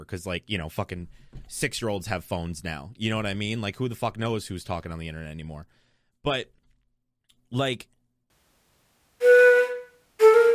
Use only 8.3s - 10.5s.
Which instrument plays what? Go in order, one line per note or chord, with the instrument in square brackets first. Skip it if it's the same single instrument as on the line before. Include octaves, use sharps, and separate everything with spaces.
[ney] B4
A4
A#4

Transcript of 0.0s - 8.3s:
Because like you know, fucking six year olds have phones now. You know what I mean? Like who the fuck knows who's talking on the internet anymore? But like